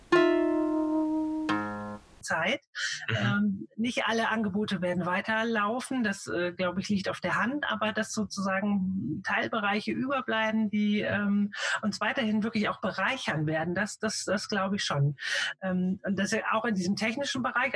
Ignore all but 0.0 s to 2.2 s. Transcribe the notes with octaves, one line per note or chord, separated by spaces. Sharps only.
D#4 F4 E5
G#2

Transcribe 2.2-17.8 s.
Zeit. Mhm. Ähm, nicht alle Angebote werden weiterlaufen, das äh, glaube ich liegt auf der Hand, aber dass sozusagen Teilbereiche überbleiben, die ähm, ähm, uns weiterhin wirklich auch bereichern werden. Das, das, das glaube ich schon. Ähm, und das ist auch in diesem technischen Bereich.